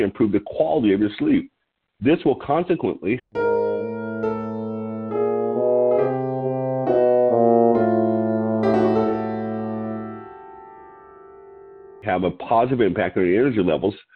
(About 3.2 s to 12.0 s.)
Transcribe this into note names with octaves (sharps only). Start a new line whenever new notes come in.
G#2 A#4
A2
A4
A#2 G#4
B2
G#4
C3 G4
C3
B2 F#4
A#2
A2 F4
G4
F#4
F#4
A4
A2 A4